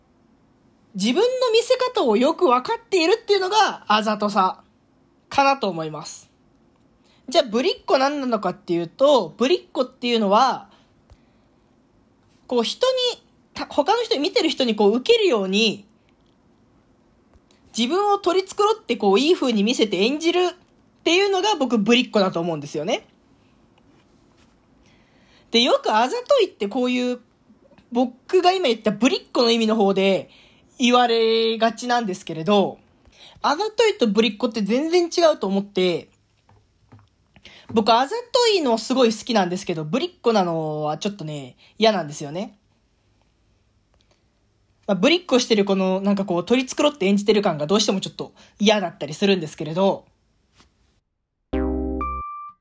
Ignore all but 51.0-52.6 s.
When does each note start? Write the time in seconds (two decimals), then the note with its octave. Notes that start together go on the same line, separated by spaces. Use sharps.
51.53 C2 C4 D#4 G4
52.01 D6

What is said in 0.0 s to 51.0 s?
自分の見せ方をよくわかっているっていうのがあざとさかなと思います。じゃあ、ぶりっ子何なのかっていうと、ぶりっ子っていうのは、こう人に、他の人見てる人にこう受けるように、自分を取り繕ってこういい風に見せて演じるっていうのが僕ぶりっ子だと思うんですよね。で、よくあざといってこういう、僕が今言ったぶりっ子の意味の方で、言われがちなんですけれど、あざといとぶりっ子って全然違うと思って、僕あざといのすごい好きなんですけど、ぶりっ子なのはちょっとね、嫌なんですよね。まあ、ぶりっ子してるこの、なんかこう、取り繕って演じてる感がどうしてもちょっと嫌だったりするんですけれど、